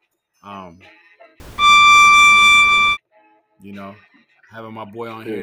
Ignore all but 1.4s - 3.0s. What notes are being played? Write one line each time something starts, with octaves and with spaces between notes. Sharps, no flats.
D6